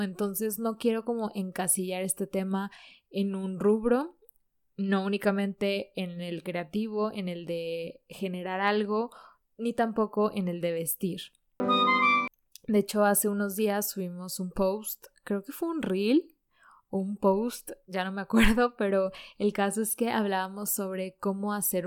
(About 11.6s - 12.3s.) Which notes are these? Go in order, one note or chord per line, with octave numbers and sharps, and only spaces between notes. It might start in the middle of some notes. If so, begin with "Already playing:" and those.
Already playing: G3 B3 C4
D#6
C6
D6